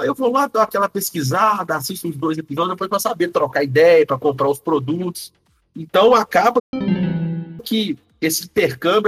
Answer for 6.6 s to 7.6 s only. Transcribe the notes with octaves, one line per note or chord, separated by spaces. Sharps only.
C4
G3
F3
F#3
E3